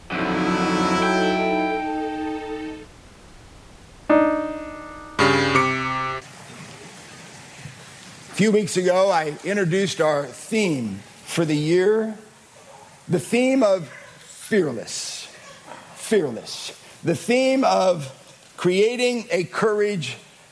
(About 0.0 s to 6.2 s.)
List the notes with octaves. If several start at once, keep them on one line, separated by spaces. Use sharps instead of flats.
F2 D3 F#3 D#4 E4 A4
G5
D4 D#4
G2 C#3 G3
C3 D6 C#7